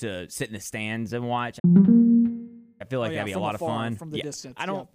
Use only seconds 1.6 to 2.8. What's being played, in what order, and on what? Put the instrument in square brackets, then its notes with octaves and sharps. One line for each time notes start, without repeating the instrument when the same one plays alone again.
[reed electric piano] F3
G3
A#3